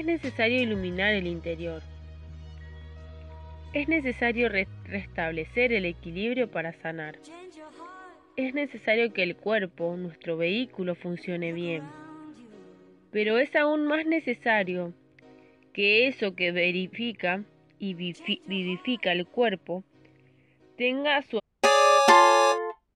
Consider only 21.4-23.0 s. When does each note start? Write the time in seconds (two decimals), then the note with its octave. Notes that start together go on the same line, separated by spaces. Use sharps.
21.64 G#4 C#5 D5 G#5 D6
22.08 F4 A4 C6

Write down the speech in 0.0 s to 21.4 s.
necesario iluminar el interior. Es necesario restablecer el equilibrio para sanar es necesario que el cuerpo, nuestro vehículo, funcione bien. Pero es aún más necesario que eso que verifica y vivifica el cuerpo tenga su